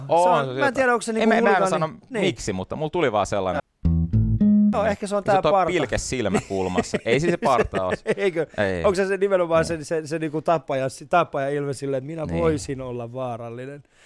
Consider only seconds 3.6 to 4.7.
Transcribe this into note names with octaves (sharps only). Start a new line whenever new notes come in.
E2
G#1 A2
G#3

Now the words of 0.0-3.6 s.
Se on, mä en tiedä, onko se niinku en, huligaani. Mä en sano niin. miksi, mutta mulla tuli vaan sellainen.